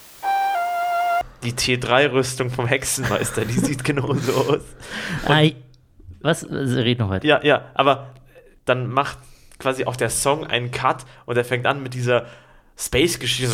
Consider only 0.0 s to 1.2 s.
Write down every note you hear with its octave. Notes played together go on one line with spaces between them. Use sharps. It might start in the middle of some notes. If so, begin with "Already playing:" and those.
G5
F5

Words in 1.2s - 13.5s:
die T3-Rüstung vom Hexenmeister, die sieht genauso aus. Ei, was? Also, red noch weiter. Ja, ja, aber dann macht quasi auch der Song einen Cut und er fängt an mit dieser Space-Geschichte.